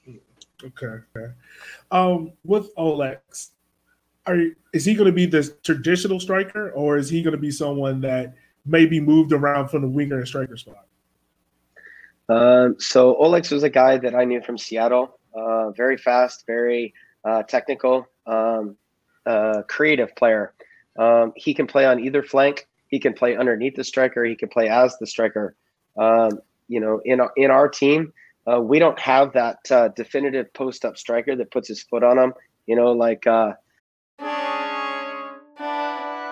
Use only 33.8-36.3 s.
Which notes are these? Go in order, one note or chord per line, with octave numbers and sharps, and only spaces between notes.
G#3 C#4 D4 G#4 C#5
D4 E4 B4 D5 F#5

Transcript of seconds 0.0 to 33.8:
Okay. okay. Um, with Olex, are is he going to be the traditional striker, or is he going to be someone that may be moved around from the winger and striker spot? Um, so Olex was a guy that I knew from Seattle. Uh, very fast, very uh, technical, um, uh, creative player. Um, he can play on either flank. He can play underneath the striker. He can play as the striker. Um, you know, in in our team, uh, we don't have that uh, definitive post up striker that puts his foot on him. You know, like uh,